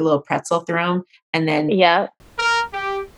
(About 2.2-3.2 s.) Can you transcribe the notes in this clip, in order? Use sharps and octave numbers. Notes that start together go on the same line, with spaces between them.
A#4
G4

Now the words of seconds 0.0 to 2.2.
a little pretzel through them. And then Yeah.